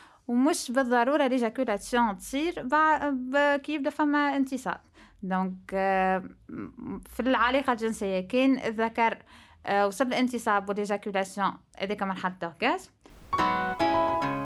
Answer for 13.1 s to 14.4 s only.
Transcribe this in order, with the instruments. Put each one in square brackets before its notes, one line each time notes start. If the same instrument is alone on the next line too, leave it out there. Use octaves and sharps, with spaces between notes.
[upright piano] C#6
[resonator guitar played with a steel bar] G#2 F#3 B3 F#4 [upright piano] B5
[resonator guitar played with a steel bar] G#3 C#4 E4 [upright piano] G#5
[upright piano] B5
B5
[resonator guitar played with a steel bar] C#3 G#3 C#4